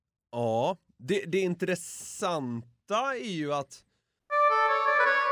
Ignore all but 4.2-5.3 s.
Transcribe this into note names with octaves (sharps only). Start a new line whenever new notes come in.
D5
A4
C#5
D5
B4
C#5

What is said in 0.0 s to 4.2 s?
Ja, det, det intressanta är ju att